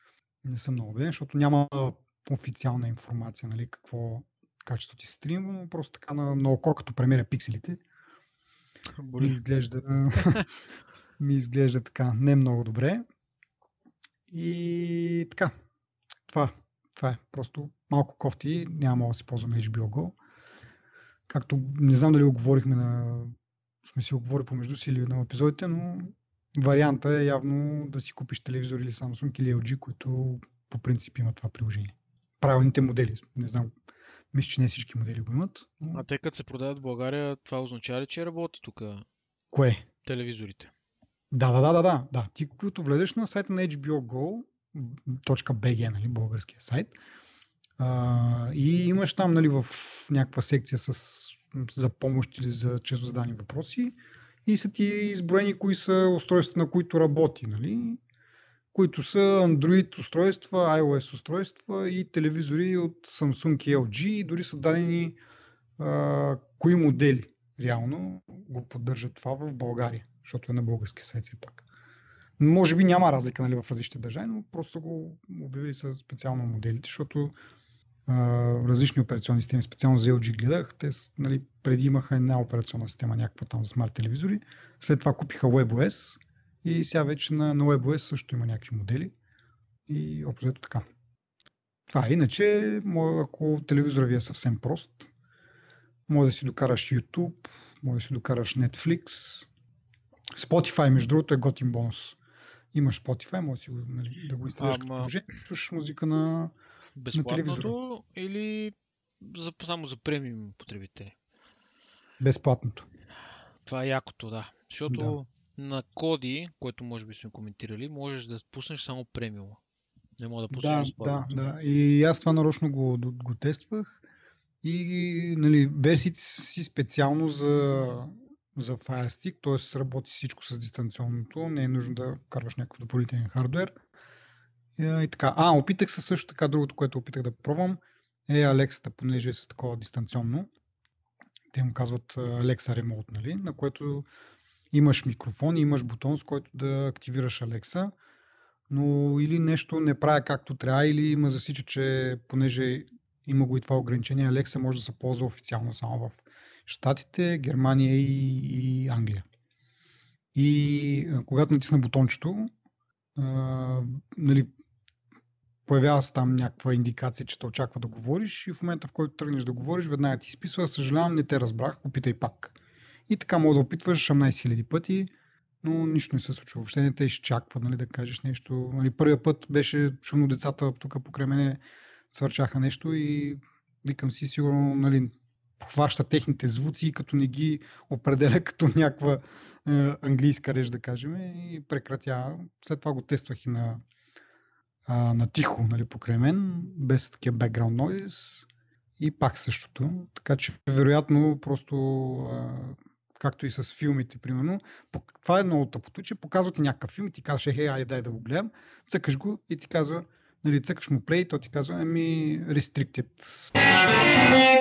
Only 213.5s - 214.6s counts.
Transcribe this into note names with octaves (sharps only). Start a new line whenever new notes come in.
A2 C#4
F#3
D#3 A3
D4 F4
F2 B2
C4